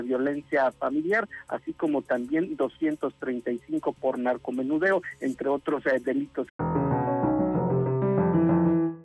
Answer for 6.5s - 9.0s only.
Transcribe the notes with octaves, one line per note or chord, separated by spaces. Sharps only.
E1
C#3
B2
C#4
B1
F#3
F1
C3
C3
G3
F2
E3
F2
E3